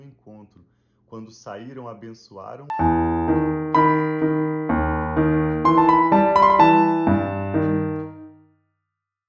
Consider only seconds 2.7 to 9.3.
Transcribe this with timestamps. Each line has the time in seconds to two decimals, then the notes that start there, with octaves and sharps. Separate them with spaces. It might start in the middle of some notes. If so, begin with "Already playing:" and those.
Already playing: A5
2.79 E2
3.28 D#3
3.75 D#3 B5
4.22 D#3
4.69 D#2
5.17 D#3
5.65 E3 C6
5.78 A5
5.89 B5
6.12 G3 A5
6.36 B5
6.42 C6
6.50 B5
6.59 E3 A5
7.07 G2
7.54 D#3